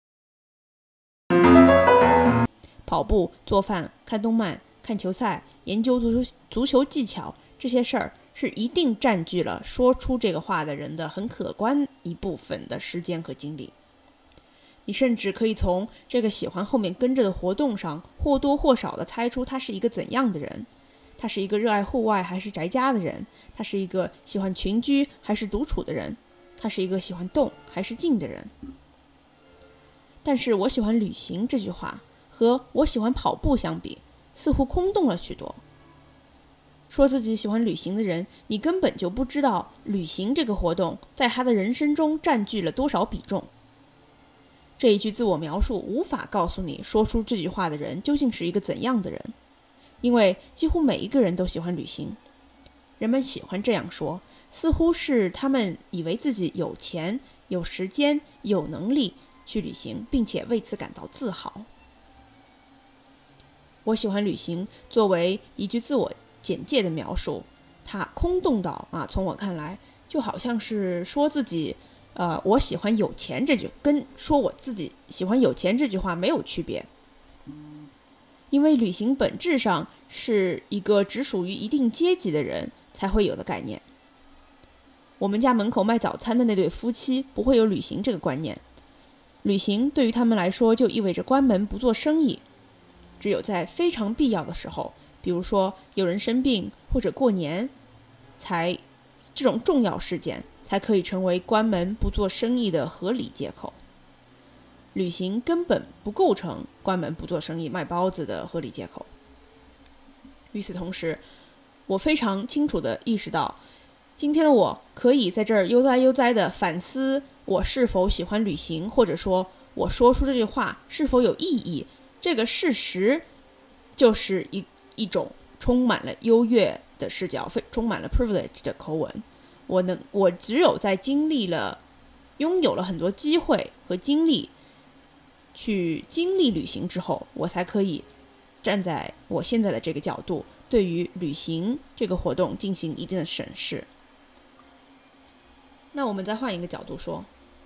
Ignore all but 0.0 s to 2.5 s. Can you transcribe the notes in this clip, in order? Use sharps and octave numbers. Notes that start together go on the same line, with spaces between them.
F3
F2
E5
C#5
B4
E2
A#2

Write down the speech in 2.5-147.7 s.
跑步、做饭、看动漫、看球赛、研究足球足球技巧这些事儿。是一定占据了说出这个话的人的很可观一部分的时间和精力。你甚至可以从这个喜欢后面跟着的活动上，或多或少的猜出他是一个怎样的人。他是一个热爱户外还是宅家的人？他是一个喜欢群居还是独处的人？他是一个喜欢动还是静的人？但是我喜欢旅行这句话和我喜欢跑步相比，似乎空洞了许多。说自己喜欢旅行的人，你根本就不知道旅行这个活动在他的人生中占据了多少比重。这一句自我描述无法告诉你说出这句话的人究竟是一个怎样的人，因为几乎每一个人都喜欢旅行。人们喜欢这样说，似乎是他们以为自己有钱、有时间、有能力去旅行，并且为此感到自豪。我喜欢旅行，作为一句自我。简介的描述，它空洞到啊，从我看来，就好像是说自己，呃，我喜欢有钱这句，跟说我自己喜欢有钱这句话没有区别。因为旅行本质上是一个只属于一定阶级的人才会有的概念。我们家门口卖早餐的那对夫妻不会有旅行这个观念，旅行对于他们来说就意味着关门不做生意，只有在非常必要的时候。比如说，有人生病或者过年，才这种重要事件才可以成为关门不做生意的合理借口。旅行根本不构成关门不做生意卖包子的合理借口。与此同时，我非常清楚地意识到，今天的我可以在这儿悠哉悠哉地反思我是否喜欢旅行，或者说我说出这句话是否有意义。这个事实就是一。一种充满了优越的视角，非充满了 privilege 的口吻。我能，我只有在经历了、拥有了很多机会和经历，去经历旅行之后，我才可以站在我现在的这个角度，对于旅行这个活动进行一定的审视。那我们再换一个角度说，